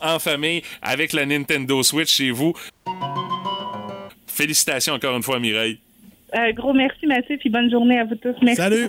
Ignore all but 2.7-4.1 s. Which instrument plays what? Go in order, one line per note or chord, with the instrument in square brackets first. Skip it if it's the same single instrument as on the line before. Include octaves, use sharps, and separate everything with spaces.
[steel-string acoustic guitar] F#3 [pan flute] A#5
[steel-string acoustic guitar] C#3 [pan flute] B5
[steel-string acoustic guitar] F#3 [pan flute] C6
[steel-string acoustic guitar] F#3 [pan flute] C6
[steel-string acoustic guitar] G3 [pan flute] B5
[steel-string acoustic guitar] G#2
G#2
G3